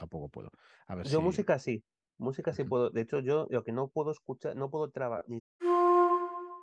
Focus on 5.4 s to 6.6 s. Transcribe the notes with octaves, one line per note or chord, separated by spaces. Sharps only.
F4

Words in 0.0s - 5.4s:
tampoco puedo. A ver Yo si... música sí, música sí Ujú, puedo. De hecho, yo lo que no puedo escuchar, no puedo trabajar, ni